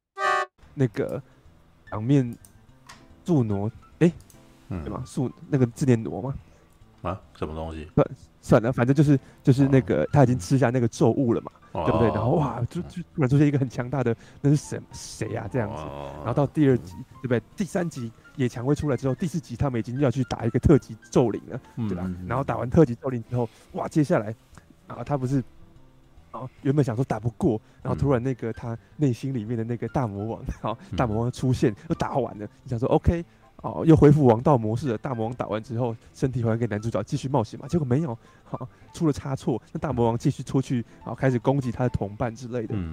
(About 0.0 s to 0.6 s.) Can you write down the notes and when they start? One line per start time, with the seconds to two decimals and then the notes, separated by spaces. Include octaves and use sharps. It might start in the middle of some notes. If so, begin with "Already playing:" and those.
0.17 G4
0.20 D#5
0.23 D5
0.26 F#4